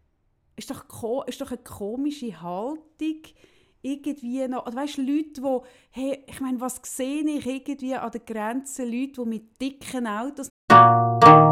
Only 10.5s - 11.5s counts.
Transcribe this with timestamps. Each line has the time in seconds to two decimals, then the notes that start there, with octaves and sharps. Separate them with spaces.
10.70 A#2 A#3 F#4
11.22 D#3 A#3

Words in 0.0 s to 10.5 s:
Es ist doch, ist doch eine komische Haltung, irgendwie noch, oder weißt, Leute, die, hey, ich meine, was sehe ich irgendwie an der Grenze, Leute, die mit dicken Autos,